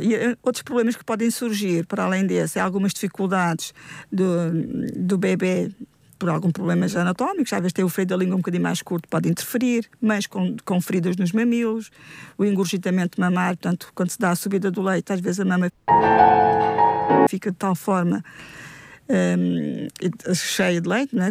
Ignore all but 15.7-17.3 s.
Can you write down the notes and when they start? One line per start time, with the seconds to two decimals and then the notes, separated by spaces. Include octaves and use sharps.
15.88 A2 F3 A3 G#5 A#5
16.03 G5 A5
16.18 F#5 G#5
16.78 G#5 A#5
17.08 E3 A3 C#4 F#4 A#4